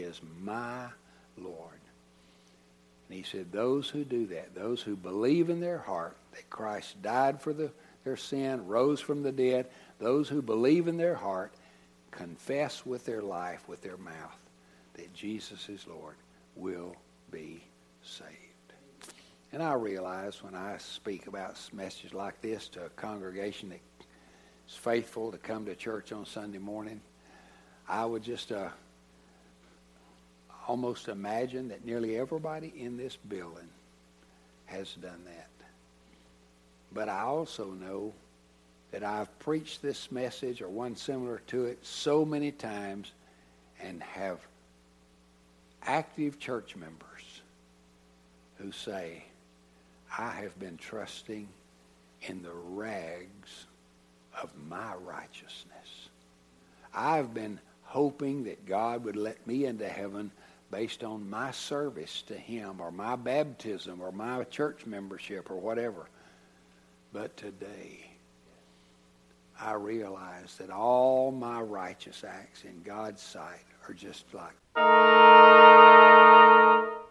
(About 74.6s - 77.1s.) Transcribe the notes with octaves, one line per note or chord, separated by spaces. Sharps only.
A3 D#4 A#4 D#5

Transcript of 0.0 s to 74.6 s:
is my Lord. And he said, those who do that, those who believe in their heart that Christ died for the, their sin, rose from the dead, those who believe in their heart, confess with their life, with their mouth, that Jesus is Lord, will be saved. And I realize when I speak about messages like this to a congregation that is faithful to come to church on Sunday morning, I would just uh, almost imagine that nearly everybody in this building has done that. But I also know that I've preached this message or one similar to it so many times and have active church members who say, I have been trusting in the rags of my righteousness. I've been hoping that God would let me into heaven based on my service to him or my baptism or my church membership or whatever. But today, I realize that all my righteous acts in God's sight are just like